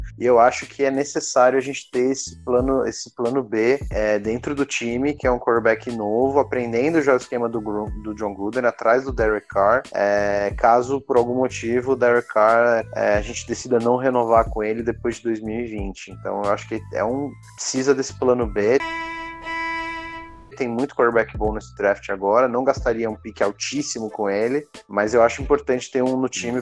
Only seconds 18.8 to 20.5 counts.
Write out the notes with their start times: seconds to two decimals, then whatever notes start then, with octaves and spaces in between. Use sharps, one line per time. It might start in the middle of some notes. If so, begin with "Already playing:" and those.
Already playing: E4
19.43 E4